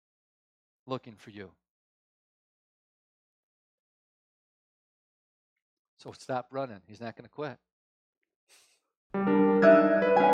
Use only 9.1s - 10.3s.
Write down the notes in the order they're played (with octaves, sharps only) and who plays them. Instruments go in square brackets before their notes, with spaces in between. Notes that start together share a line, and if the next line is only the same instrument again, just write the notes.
[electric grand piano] G3
G3 D4 A#4
[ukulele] D4 D#4 E5 [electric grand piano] F#6 G#6
[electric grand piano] B4
[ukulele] C#4 G#5